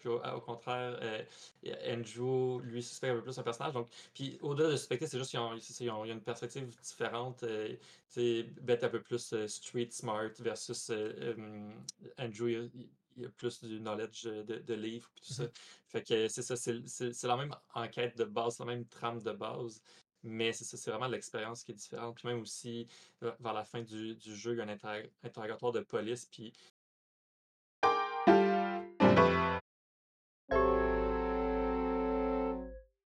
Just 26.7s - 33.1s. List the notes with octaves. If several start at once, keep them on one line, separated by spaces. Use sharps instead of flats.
G#4 A#4 G5 C6 D6
G3 F4 G4 A4 F5
F#2 A#2 D3 G3 C4 D4
F2 G4 B4 E5 C#6
G#1 F#3 C4 G4 A4 C5 E5 G#6